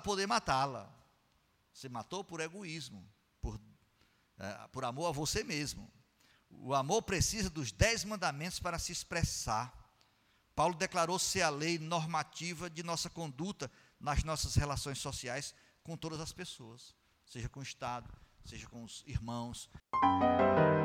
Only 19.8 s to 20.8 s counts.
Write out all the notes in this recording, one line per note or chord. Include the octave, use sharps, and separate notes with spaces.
C6
F#2 G5 B5
B3 D#5 F#5
G3 C5 E5
D#3 B4 D#5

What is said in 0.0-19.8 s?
poder matá-la. Você matou por egoísmo, por, é, por amor a você mesmo. O amor precisa dos dez mandamentos para se expressar. Paulo declarou ser a lei normativa de nossa conduta nas nossas relações sociais com todas as pessoas, seja com o Estado, seja com os irmãos,